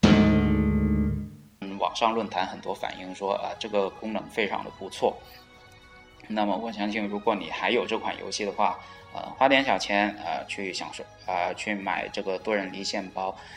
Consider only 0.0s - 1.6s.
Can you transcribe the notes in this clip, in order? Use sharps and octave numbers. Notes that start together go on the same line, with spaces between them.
D2 G#2 D3 D#3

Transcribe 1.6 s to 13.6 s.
网上论坛很多反映说啊，这个功能非常的不错。那么我相信，如果你还有这款游戏的话，呃，花点小钱呃去享受啊，去买这个多人离线包